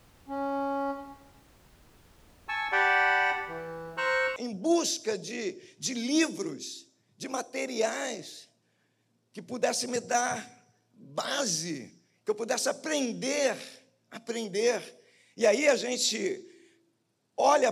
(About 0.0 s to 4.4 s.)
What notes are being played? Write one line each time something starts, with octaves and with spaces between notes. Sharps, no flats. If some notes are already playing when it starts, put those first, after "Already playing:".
C#4
G#5 A5 C#6 E6
G4 D5 F#5 G5 A5 B5
E3
C5 A#5 C#6 E6 F#6